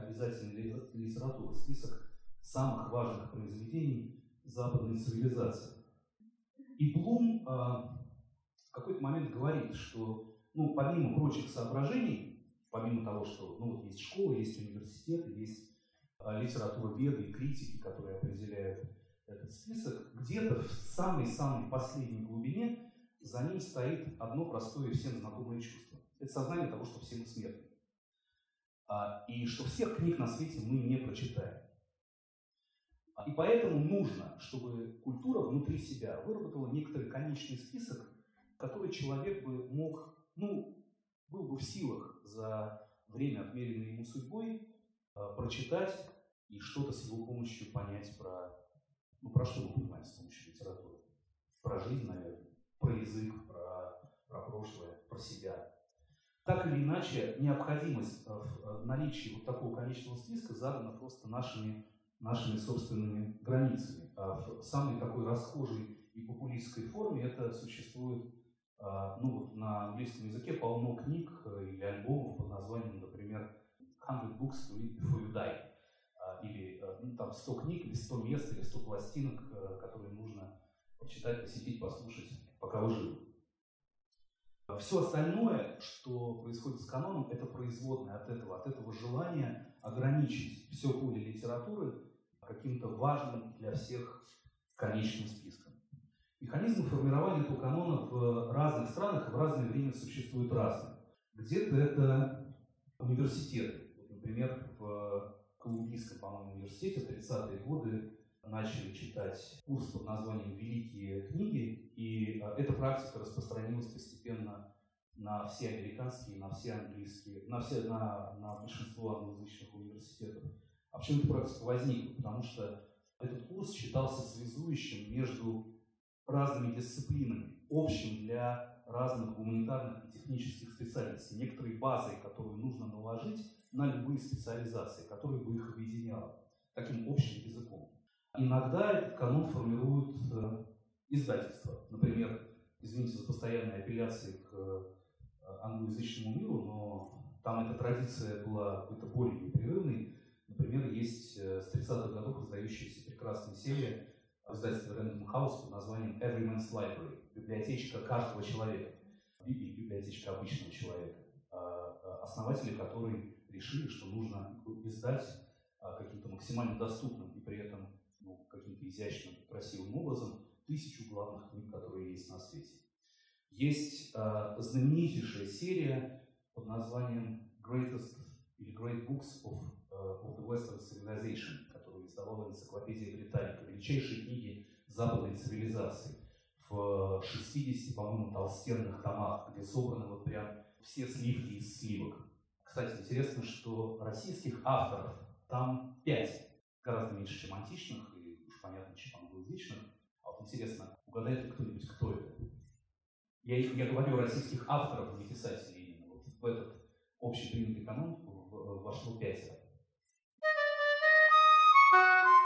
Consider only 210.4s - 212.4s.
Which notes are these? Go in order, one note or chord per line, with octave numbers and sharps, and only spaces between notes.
D#5
D5
D5
D#5
D#6
C#6
F#4
C6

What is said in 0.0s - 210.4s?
обязательной литературы, список самых важных произведений западной цивилизации. И Блум э, в какой-то момент говорит, что ну, помимо прочих соображений, помимо того, что ну, вот есть школы, есть университеты, есть а, литература веды и критики, которые определяют этот список, где-то в самой-самой последней глубине за ним стоит одно простое всем знакомое чувство. Это сознание того, что все мы смертны. А, и что всех книг на свете мы не прочитаем. И поэтому нужно, чтобы культура внутри себя выработала некоторый конечный список, который человек бы мог ну, был бы в силах за время, отмеренное ему судьбой, э, прочитать и что-то с его помощью понять про... Ну, про что мы понимаем с помощью литературы? Про жизнь, наверное, про язык, про, про прошлое, про себя. Так или иначе, необходимость э, в э, наличии вот такого конечного списка задана просто нашими, нашими собственными границами. А в самой такой расхожей и популистской форме это существует а, ну, вот на английском языке полно книг э, или альбомов под названием, например, 100 books to read before you die. А, или э, ну, там 100 книг, или 100 мест, или 100 пластинок, э, которые нужно почитать, посетить, послушать, пока вы живы. Все остальное, что происходит с каноном, это производное от этого, от этого желания ограничить все поле литературы каким-то важным для всех конечным списком. Механизмы формирования этого в разных странах и в разное время существуют разные. Где-то это университеты. Например, в Колумбийском, по-моему, университете в 30-е годы начали читать курс под названием «Великие книги», и а, эта практика распространилась постепенно на все американские, на все английские, на, все, на, на большинство англоязычных университетов. А почему эта практика возникла? Потому что этот курс считался связующим между разными дисциплинами, общим для разных гуманитарных и технических специальностей, некоторой базой, которую нужно наложить на любые специализации, которые бы их объединяла таким общим языком. Иногда этот канон формируют э, издательства. Например, извините за постоянные апелляции к э, англоязычному миру, но там эта традиция была какой-то более непрерывной. Например, есть э, с 30-х годов издающаяся прекрасная серия в издательстве Random House под названием Everyman's Library, библиотечка каждого человека, или библиотечка обычного человека, а, а, основатели которые решили, что нужно издать а, каким-то максимально доступным и при этом ну, каким-то изящным, красивым образом тысячу главных книг, которые есть на свете. Есть знаменитейшая серия под названием Greatest или Great Books of, of the Western Civilization, издавала энциклопедия Британика, величайшие книги западной цивилизации в 60, по-моему, толстенных томах, где собраны вот прям все сливки из сливок. Кстати, интересно, что российских авторов там пять, гораздо меньше, чем античных, и уж понятно, чем англоязычных. А вот интересно, угадает ли кто-нибудь, кто это? Я, я говорю российских авторов, не писателей именно. Вот в этот общепринятый канон вошло пятеро.